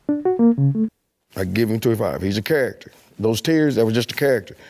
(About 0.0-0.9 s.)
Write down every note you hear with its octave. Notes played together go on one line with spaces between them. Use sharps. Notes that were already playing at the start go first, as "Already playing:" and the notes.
D4
F#4
A#3
C#3
A3